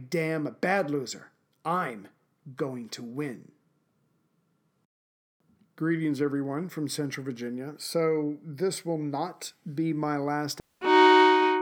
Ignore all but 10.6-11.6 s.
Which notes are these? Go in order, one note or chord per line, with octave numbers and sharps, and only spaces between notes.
D#4 F#4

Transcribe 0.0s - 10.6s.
damn bad loser. I'm going to win. Greetings, everyone, from Central Virginia. So, this will not be my last